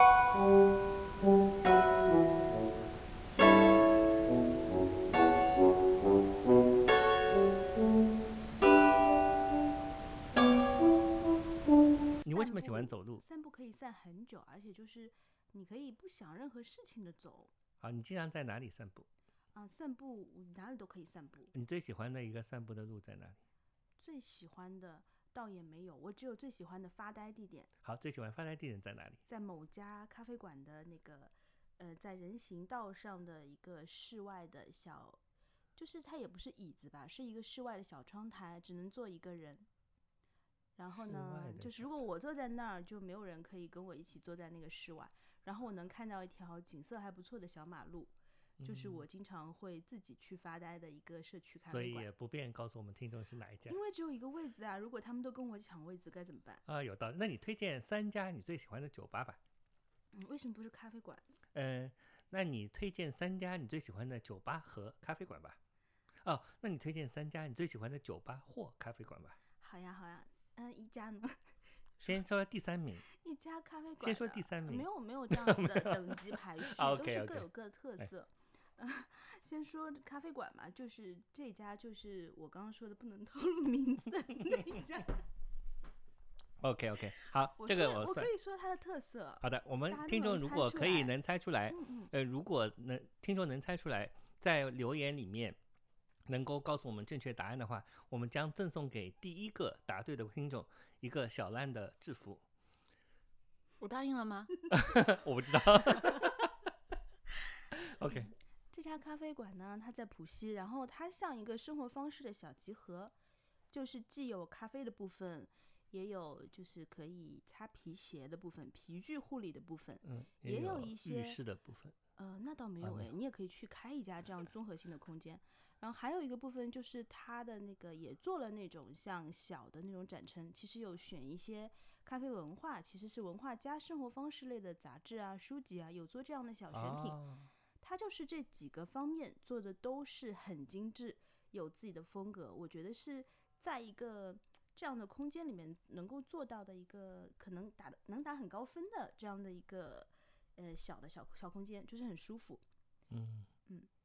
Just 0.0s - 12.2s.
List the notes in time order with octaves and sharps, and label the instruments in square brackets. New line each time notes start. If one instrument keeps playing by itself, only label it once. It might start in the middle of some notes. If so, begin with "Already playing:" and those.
Already playing: [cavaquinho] B4 F#5 C#6
[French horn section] G3
G3
[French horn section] F#3 [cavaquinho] F#4 B4 E5
[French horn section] E3
A2
[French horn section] G2 [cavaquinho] E4 A4 C#5
[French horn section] B2
F#2
[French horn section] E2 [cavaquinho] C#5 F#5 A5
[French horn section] F#2
G2
B2
[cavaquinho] F#4 A4 C#5
[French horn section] G3
A3
[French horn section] D4 [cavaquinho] G4 B4 E5
[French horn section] D4
D4
[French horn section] B3 [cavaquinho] C#5 G5 D6
[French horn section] E4
E4
D4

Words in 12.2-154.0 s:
你为什么喜欢走路？散步可以散很久，而且就是你可以不想任何事情的走。好，你经常在哪里散步？啊，散步哪里都可以散步。你最喜欢的一个散步的路在哪里？最喜欢的。倒也没有，我只有最喜欢的发呆地点。好，最喜欢发呆地点在哪里？在某家咖啡馆的那个，呃，在人行道上的一个室外的小，就是它也不是椅子吧，是一个室外的小窗台，只能坐一个人。然后呢，就是如果我坐在那儿，就没有人可以跟我一起坐在那个室外。然后我能看到一条景色还不错的小马路。就是我经常会自己去发呆的一个社区咖啡馆，所以也不便告诉我们听众是哪一家。因为只有一个位子啊，如果他们都跟我抢位子，该怎么办？啊，有道理。那你推荐三家你最喜欢的酒吧吧？嗯，为什么不是咖啡馆？嗯，那你推荐三家你最喜欢的酒吧和咖啡馆吧？哦，那你推荐三家你最喜欢的酒吧或咖啡馆吧？好呀，好呀。嗯，一家呢？先说第三名。一家咖啡馆。先说第三名。没有，没有这样子的等级排序， 都是各有各的特色。先说咖啡馆嘛，就是这家，就是我刚刚说的不能透露名字的那家。OK OK， 好，这个我我可以说它的特色。好的，我们听众如果可以能猜出来，呃，如果能听众能猜出来，在留言里面能够告诉我们正确答案的话，我们将赠送给第一个答对的听众一个小烂的制服。我答应了吗？我不知道。OK。这家咖啡馆呢，它在浦西，然后它像一个生活方式的小集合，就是既有咖啡的部分，也有就是可以擦皮鞋的部分、皮具护理的部分，嗯，也有一些浴室的部分。呃，那倒没有哎，你也可以去开一家这样综合性的空间。然后还有一个部分就是它的那个也做了那种像小的那种展陈，其实有选一些咖啡文化，其实是文化加生活方式类的杂志啊、书籍啊，有做这样的小选品。它就是这几个方面做的都是很精致，有自己的风格。我觉得是在一个这样的空间里面能够做到的一个可能打能打很高分的这样的一个呃小的小小空间，就是很舒服。嗯嗯，